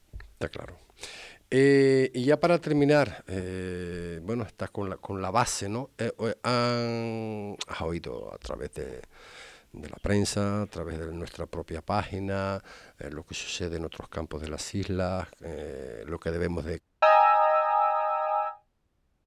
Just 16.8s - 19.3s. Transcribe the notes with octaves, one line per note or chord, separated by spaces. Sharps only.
D#5 G5 G#5 A#5 D#6 E6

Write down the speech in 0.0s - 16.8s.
Está claro. Eh, y ya para terminar, eh, bueno, estás con la, con la base, ¿no? Eh, has oído a través de, de la prensa, a través de nuestra propia página, eh, lo que sucede en otros campos de las islas, eh, lo que debemos de